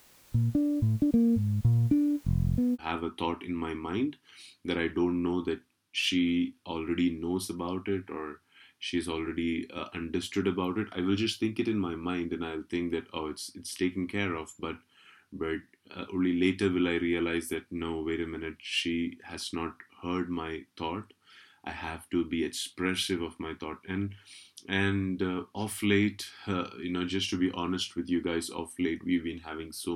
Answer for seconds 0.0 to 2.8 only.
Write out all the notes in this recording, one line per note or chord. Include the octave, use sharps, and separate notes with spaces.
A#2
D4
A2
D4
A#3
G#2
A#2
D4
F1
B3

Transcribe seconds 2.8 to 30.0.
have a thought in my mind that I don't know that she already knows about it or she's already uh, understood about it. I will just think it in my mind and i'll think that oh it's it's taken care of but but uh, only later will i realize that no wait a minute she has not heard my thought. I have to be expressive of my thought. And and uh, off late uh, you know just to be honest with you guys off late we've been having so